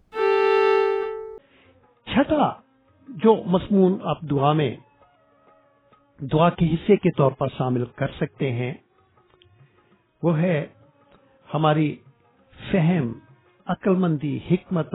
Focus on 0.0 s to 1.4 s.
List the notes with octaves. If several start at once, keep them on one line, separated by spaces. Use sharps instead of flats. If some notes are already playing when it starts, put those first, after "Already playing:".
G4 A4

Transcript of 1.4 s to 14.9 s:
چھٹا جو مضمون آپ دعا میں دعا کے حصے کے طور پر شامل کر سکتے ہیں، وہ ہے ہماری فہم عقل مندی حکمت